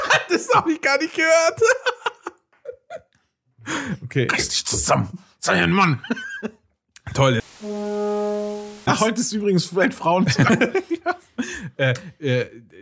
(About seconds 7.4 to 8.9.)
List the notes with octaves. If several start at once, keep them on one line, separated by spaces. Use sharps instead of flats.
G#3